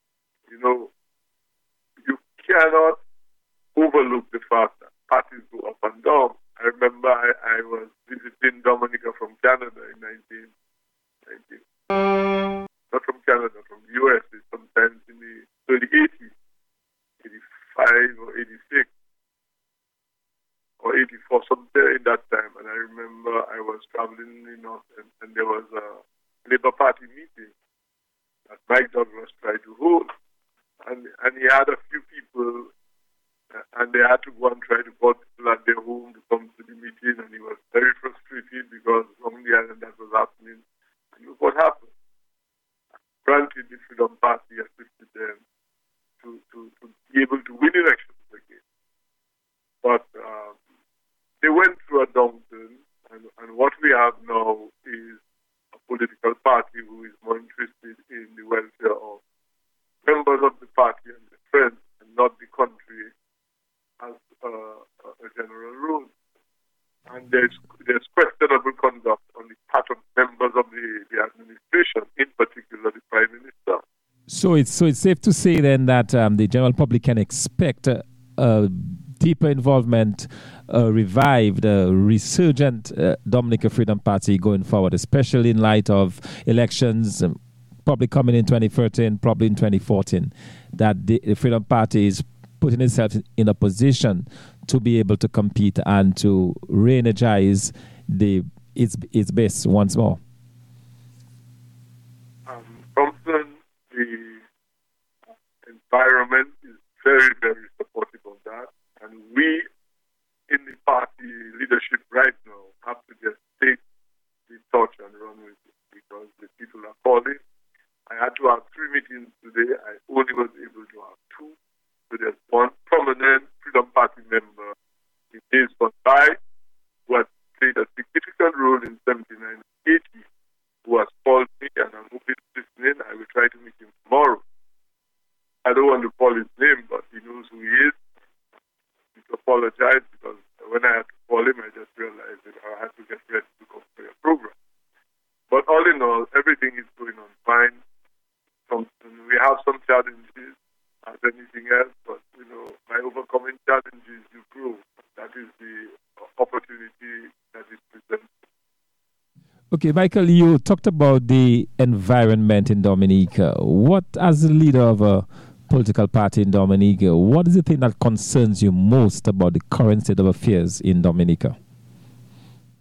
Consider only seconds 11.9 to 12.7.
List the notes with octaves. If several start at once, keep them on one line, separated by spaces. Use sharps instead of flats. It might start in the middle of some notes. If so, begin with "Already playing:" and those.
Already playing: G3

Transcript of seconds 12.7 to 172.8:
not from Canada, from the US, sometimes in the early 80s, 85 or 86 or 84, somewhere in that time. And I remember I was traveling in North and, and there was a Labour Party meeting that Mike Douglas tried to hold. And, and he had a few people, uh, and they had to go and try to call people at their home to come to the meeting. And he was very frustrated because on the island that was happening. And look what happened. Granted, the Freedom Party assisted them to, to, to be able to win elections again. But um, they went through a downturn, and, and what we have now is a political party who is more interested in the welfare of members of the party and their friends, and not the country as uh, a general rule. And there's, there's questionable conduct on the part of members of the, the administration, in particular the Prime Minister. So it's so it's safe to say then that um, the general public can expect a, a deeper involvement a revived, uh, resurgent uh, Dominica Freedom Party going forward, especially in light of elections um, probably coming in 2013, probably in 2014, that the, the Freedom Party is putting itself in a position to be able to compete and to re-energize the its its base once more. Um, Thompson, the environment is very very supportive of that, and we in the party leadership right now have to just take the torch and run with it because the people are calling. I had to have three meetings today. I only was able to have two. So there's one prominent Freedom Party member in days gone who has played a significant role in 79 and 80 who has called me and I'm hoping listening. I will try to meet him tomorrow. I don't want to call his name, but he knows who he is to apologize because when I had to call him, I just realized that I had to get ready to go for your program. But all in all, everything is going on fine. Some, we have some challenges as anything else, but you know, by overcoming challenges, you grow. That is the opportunity that is presented. Michael, you talked about the environment in Dominica. What, as a leader of a political party in Dominica, what is the thing that concerns you most about the current state of affairs in Dominica?